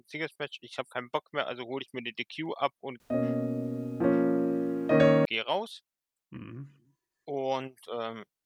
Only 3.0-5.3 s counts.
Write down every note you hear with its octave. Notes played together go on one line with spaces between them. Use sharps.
B2 A#3 C#4 D#5
F3 A#3 C#4
D#3 A#3 C#4 D#5
C#5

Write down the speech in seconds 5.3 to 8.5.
gehe raus.“ Mhm. Und, ähm,